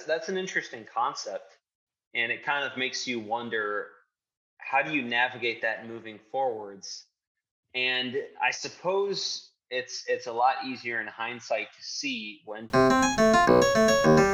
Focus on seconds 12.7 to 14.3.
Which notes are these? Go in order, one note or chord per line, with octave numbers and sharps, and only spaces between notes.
C3
C4
G#5
A3
F4
B1
C#5
A3
C#5
D#2
G3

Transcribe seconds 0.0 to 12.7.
that's an interesting concept and it kind of makes you wonder how do you navigate that moving forwards? And I suppose it's it's a lot easier in hindsight to see when